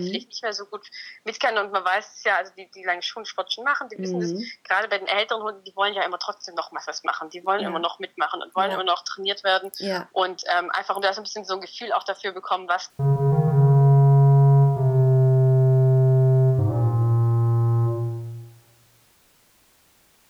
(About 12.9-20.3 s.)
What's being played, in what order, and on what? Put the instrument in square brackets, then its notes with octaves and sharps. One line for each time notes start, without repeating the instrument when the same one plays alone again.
[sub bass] C#3
C#3
D#3
C#3
C3
G#2
A#2